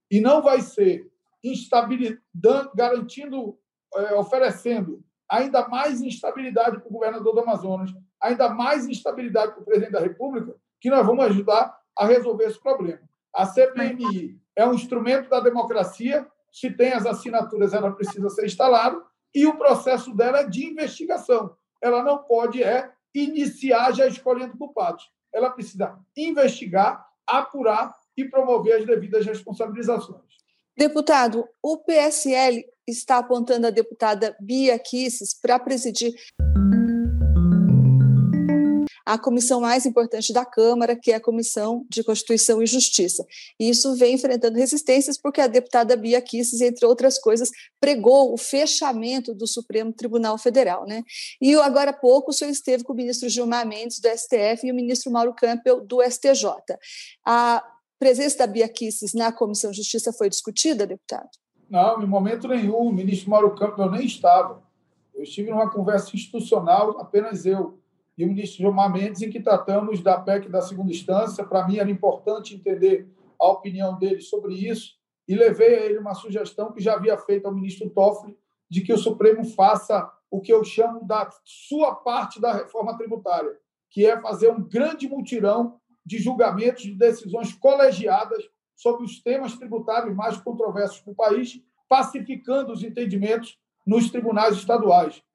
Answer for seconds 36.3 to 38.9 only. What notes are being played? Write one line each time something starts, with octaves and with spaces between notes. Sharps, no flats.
D2
G3
A#3
A#3
D2
D2
F3
G#3
C3
C3
G#3
F3
D4
D4
G#3